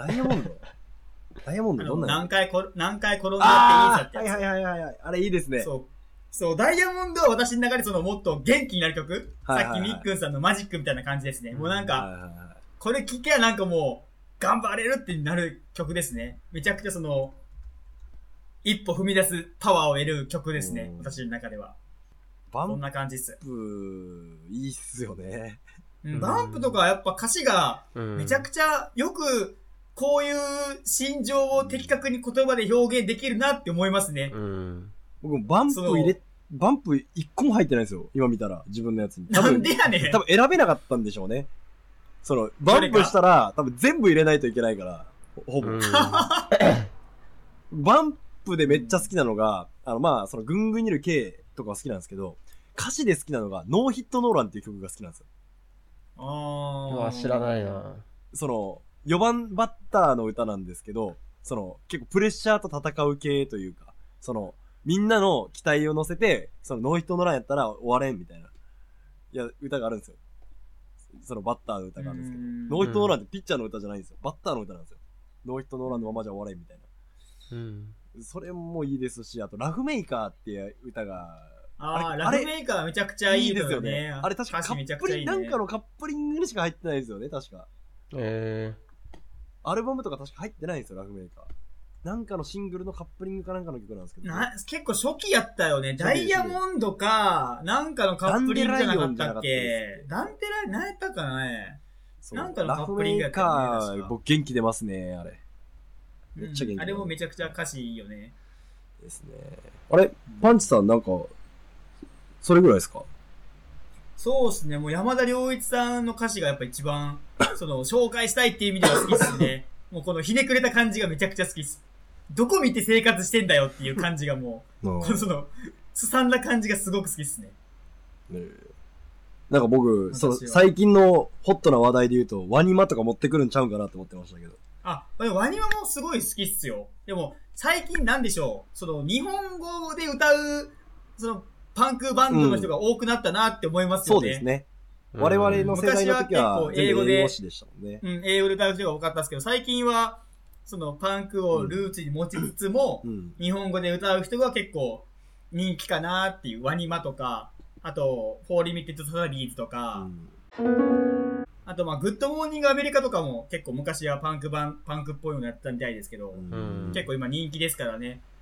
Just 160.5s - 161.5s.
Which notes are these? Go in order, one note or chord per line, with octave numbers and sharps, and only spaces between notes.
A#3
B3
C#4
B3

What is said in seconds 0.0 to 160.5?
ダイヤモンド？ダイヤモンドどんなん何回こ、何回転んだっていいさってはいはいはいはい。あれいいですね。そう。そう、ダイヤモンドは私の中でそのもっと元気になる曲、はいはいはいさっきみっくんさんのマジックみたいな感じですね。もうなんか、はいはいはこれ聴けばなんかもう、頑張れるってなる曲ですね。めちゃくちゃその、一歩踏み出すパワーを得る曲ですねう。ん私の中では。い。バンそんな感じです。プ、いいっすよね。うんバンプとかはやっぱ歌詞が、うん。めちゃくちゃよく、こういう心情を的確に言葉で表現できるなって思いますね。うん。僕もバンプ入れ、バンプ一個も入ってないんですよ。今見たら、自分のやつに。多なん分、でやねん。多分選べなかったんでしょうね。その、バンプしたら、多分全部入れないといけないから、ほほぼ。うん。バンプでめっちゃ好きなのが、あの、まあ、その、ぐんぐんにる K とかは好きなんですけど、歌詞で好きなのが、ノーヒットノーランっていう曲が好きなんですよ。ああ、知らないな。その、4番バッターの歌なんですけど、その、結構プレッシャーと戦う系というか、その、みんなの期待を乗せて、そのノーヒットノーランやったら終われんみたいな。いや、歌があるんですよ。そのバッターの歌があるんですけど。うんノーヒットノーランってピッチャーの歌じゃないんですよ。バッターの歌なんですよ。ノーヒットノーランのままじゃ終われんみたいうん。な。それもいいですし、あと、ラフメーカーっていう歌が、ああ、れラフメーカーめちゃくちゃいいですよね。あれ確かカップリング、ね。なんかのカップリングにしか入ってないですよね、確か。えアルバムとか確か入ってないんですよ、ラフメーカー。なんかのシングルのカップリングかなんかの曲なんですけど。な、結構初期やったよね。ダイヤモンドか、なんかのカップリングじゃなかったっけ？ダダンテライ何やったかなね。なんかのカップリングやったよね僕元気出ますね、あれ。めっちゃ元気うんあれもめちゃくちゃ歌詞いいよね。ですね。あれパンチさんなんか、それぐらいですか？そうっすね。もう山田良一さんの歌詞がやっぱ一番、その、紹介したいっていう意味では好きっすね。もうこのひねくれた感じがめちゃくちゃ好きっす。どこ見て生活してんだよっていう感じがもう、うんこのその、すさんだ感じがすごく好きっすね。ねなんか僕、そう、最近のホットな話題で言うと、ワニマとか持ってくるんちゃうんかなって思ってましたけど。あ、ワニマもすごい好きっすよ。でも、最近なんでしょう、その、日本語で歌う、その、パンクバンドの人が多くなったなって思いますよね。そうですね。我々の世代の時は、昔は結構英語で全部英語詞でしたもんね。うん、英語で歌う人が多かったですけど、最近は、その、パンクをルーツに持ちつつも、うん。日本語で歌う人が結構 人気かなっていう、 WANIMA とか、あと、フォーリミテッドサザビーズとか、うん